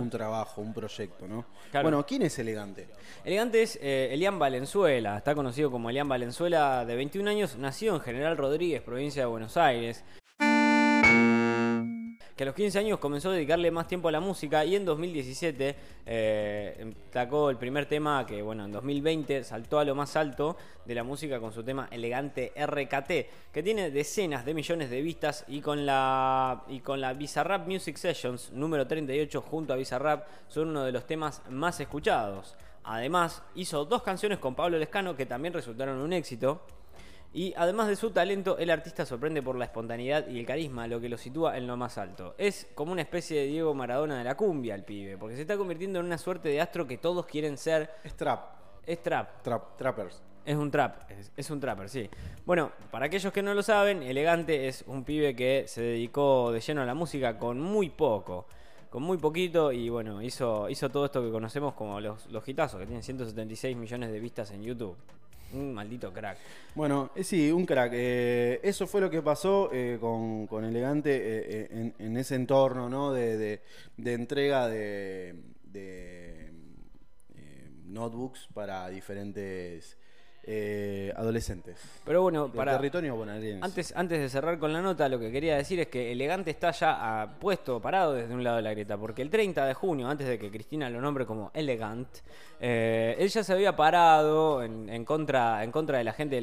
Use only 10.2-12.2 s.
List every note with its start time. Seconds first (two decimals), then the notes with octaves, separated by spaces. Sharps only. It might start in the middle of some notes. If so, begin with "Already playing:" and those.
10.40 A#3 D4
11.03 A#2 C#7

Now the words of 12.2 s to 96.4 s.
que a los 15 años comenzó a dedicarle más tiempo a la música y en 2017 eh, sacó el primer tema que, bueno, en 2020 saltó a lo más alto de la música con su tema Elegante RKT, que tiene decenas de millones de vistas y con la, y con la Bizarrap Music Sessions número 38 junto a Bizarrap son uno de los temas más escuchados. Además, hizo dos canciones con Pablo Lescano que también resultaron un éxito. Y además de su talento, el artista sorprende por la espontaneidad y el carisma, lo que lo sitúa en lo más alto. Es como una especie de Diego Maradona de la cumbia el pibe, porque se está convirtiendo en una suerte de astro que todos quieren ser. Es trap. Es trap. Trap, trappers. Es un trap, es, es un trapper, sí. Bueno, para aquellos que no lo saben, Elegante es un pibe que se dedicó de lleno a la música con muy poco. Con muy poquito y bueno, hizo, hizo todo esto que conocemos como los, los hitazos, que tienen 176 millones de vistas en YouTube. Un maldito crack. Bueno, eh, sí, un crack. Eh, eso fue lo que pasó eh, con, con Elegante eh, en, ese entorno, ¿no? De, de- de entrega de, de, notebooks para diferentes eh, adolescentes. Pero bueno, para, territorio bonaerense. Antes, antes de cerrar con la nota, lo que quería decir es que Elegante está ya ah, puesto, parado desde un lado de la grieta, porque el 30 de junio, antes de que Cristina lo nombre como Elegant, eh, él ya se había parado en, en contra, en contra de la gente de